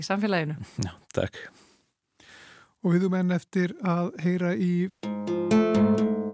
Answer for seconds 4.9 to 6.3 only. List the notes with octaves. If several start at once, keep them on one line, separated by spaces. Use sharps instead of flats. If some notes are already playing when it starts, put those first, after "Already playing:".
G#2
F3
A3
G#2
G#2